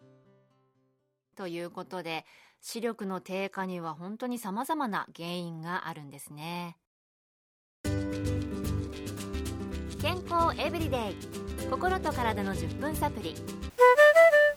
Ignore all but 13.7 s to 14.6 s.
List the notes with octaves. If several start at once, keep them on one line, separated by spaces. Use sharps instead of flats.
B4
D5
E5
D5